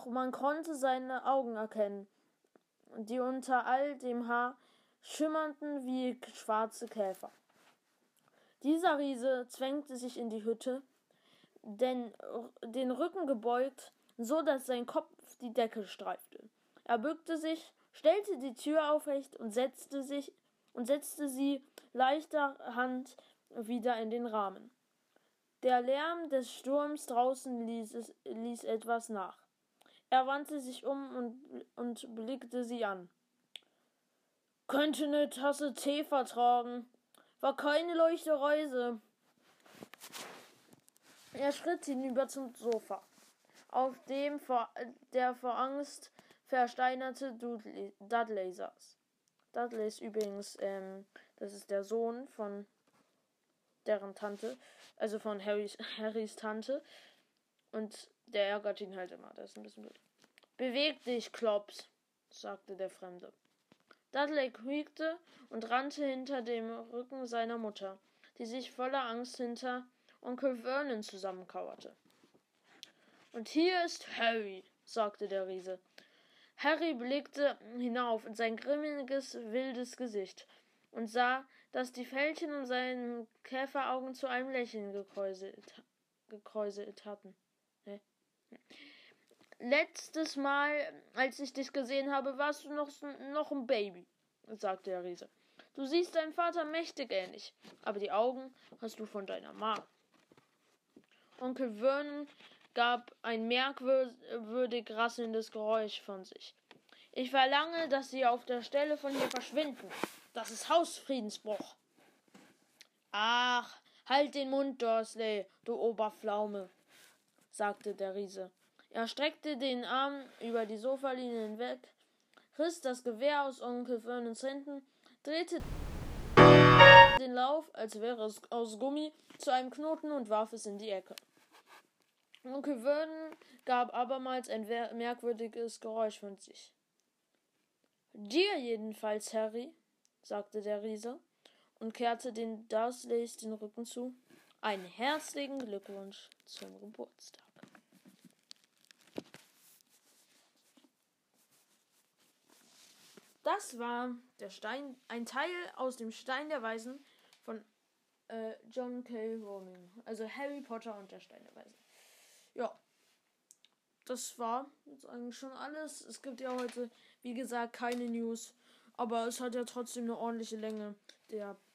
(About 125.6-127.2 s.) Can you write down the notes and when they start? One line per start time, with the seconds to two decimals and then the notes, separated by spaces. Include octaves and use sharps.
126.37 B2 E3 D4
126.78 C#5 A#5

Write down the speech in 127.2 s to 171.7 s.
den Lauf, als wäre es aus Gummi, zu einem Knoten und warf es in die Ecke. Onkel Vernon gab abermals ein merkwürdiges Geräusch von sich. Dir jedenfalls, Harry, sagte der Riese und kehrte den Dursleys den Rücken zu. Einen herzlichen Glückwunsch zum Geburtstag. Das war der Stein, ein Teil aus dem Stein der Weisen von äh, John K. Rowling. Also Harry Potter und der Stein der Weisen. Ja. Das war jetzt eigentlich schon alles. Es gibt ja heute, wie gesagt, keine News. Aber es hat ja trotzdem eine ordentliche Länge. Der,